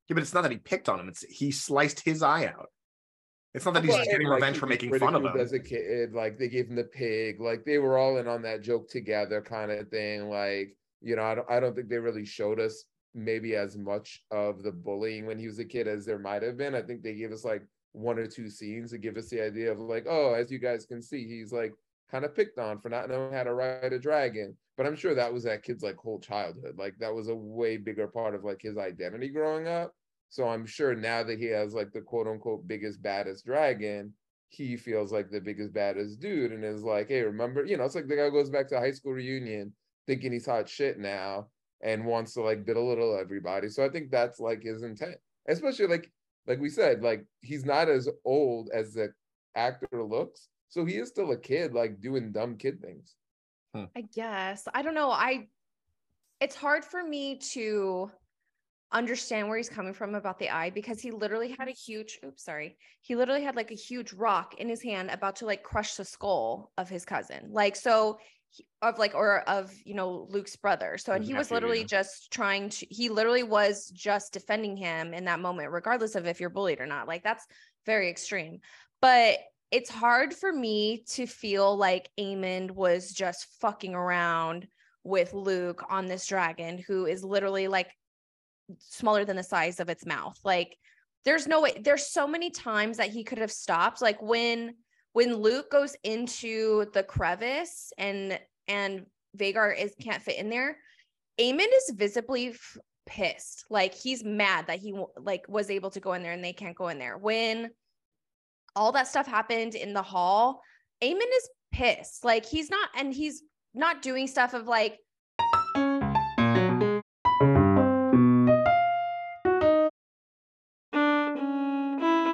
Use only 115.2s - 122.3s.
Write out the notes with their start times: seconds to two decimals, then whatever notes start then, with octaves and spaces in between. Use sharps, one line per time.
115.39 A#5
115.53 E6
115.75 C#4
116.01 C#2
116.15 A5
116.38 A#2
116.55 F#3
116.69 B2
116.81 G#3
117.25 B5
117.40 C#3
117.55 G2
117.76 C4
118.13 B2
118.47 D#5
118.66 F5
119.45 F#4
119.61 D#4
120.93 D4
121.37 C#4
122.00 E4